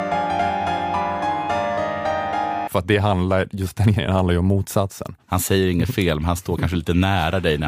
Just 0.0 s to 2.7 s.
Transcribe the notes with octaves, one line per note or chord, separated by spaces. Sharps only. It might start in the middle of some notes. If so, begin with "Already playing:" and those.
Already playing: G2 F3 D5 D#5 F5
F3 F5 G#5
G5
G2 F5 G#5
F3 F5 G#5
G2 B5 D6
D#3 G#5 C6
G#2 D5 F5
D#3 D#5
G#2 D#5 G5
D#3 F5 G#5